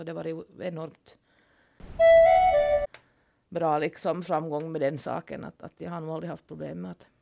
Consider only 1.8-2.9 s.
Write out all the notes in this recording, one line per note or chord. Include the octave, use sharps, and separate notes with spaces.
E5
F#5
D5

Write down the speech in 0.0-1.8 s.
har det varit enormt